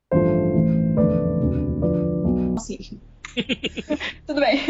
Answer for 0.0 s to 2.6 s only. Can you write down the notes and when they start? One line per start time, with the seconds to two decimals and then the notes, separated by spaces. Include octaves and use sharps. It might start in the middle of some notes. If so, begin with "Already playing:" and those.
0.11 A1 G2 F3 A3 C5
0.54 A1 A2 E3
0.96 F1 E2 D3 A3 B4 D5
1.40 E1 D2 C3
1.82 F2 D3 F3 B4 D5
2.24 B1 B2 B3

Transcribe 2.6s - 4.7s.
assim. Tudo bem.